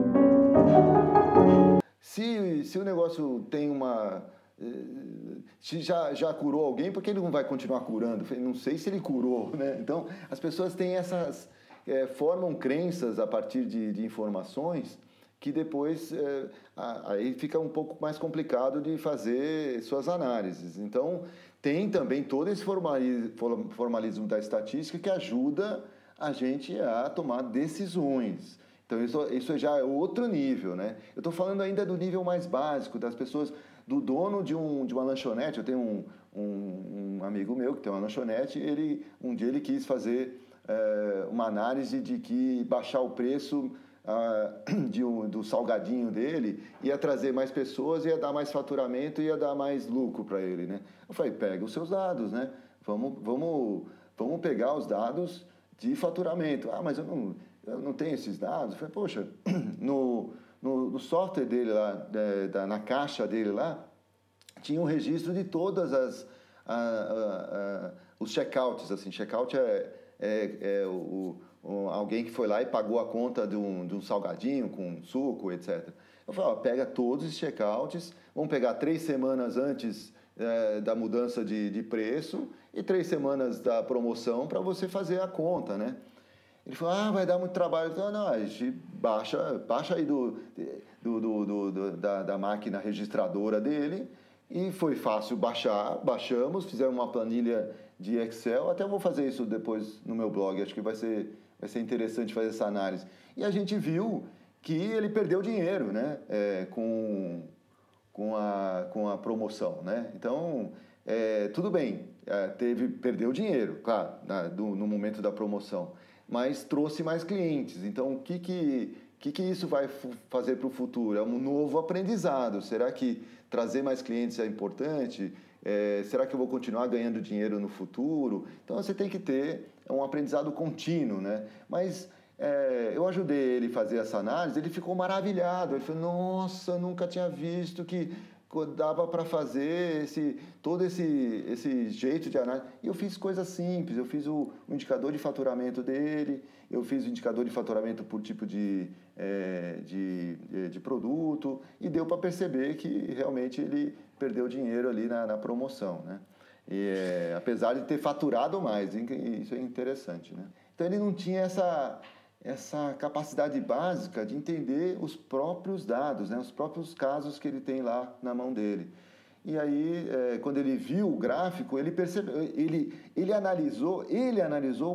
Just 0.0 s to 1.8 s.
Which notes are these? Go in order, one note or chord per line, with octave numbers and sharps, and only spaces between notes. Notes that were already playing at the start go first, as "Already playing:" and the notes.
Already playing: B2 G3 B3 C4
C#4 C#5
D#2 D3 G3 D#4 D#5
F#4 F#5
G#4 G#5
G#4 G#5
F#2 D3 F#3 G#4 G#5